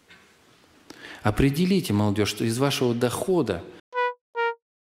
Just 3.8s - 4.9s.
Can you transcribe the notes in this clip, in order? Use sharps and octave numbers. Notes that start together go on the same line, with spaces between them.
B4
A#4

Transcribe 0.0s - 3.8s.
Определите, молодежь, что из вашего дохода,